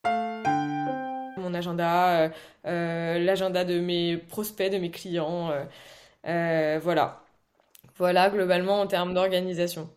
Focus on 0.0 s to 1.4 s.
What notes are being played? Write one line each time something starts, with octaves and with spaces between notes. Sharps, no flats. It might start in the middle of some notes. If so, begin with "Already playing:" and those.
A3 F5
D3 G5
C4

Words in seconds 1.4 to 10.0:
mon agenda, l'agenda de mes prospects, de mes clients. voilà. Voilà, globalement, en termes d'organisation.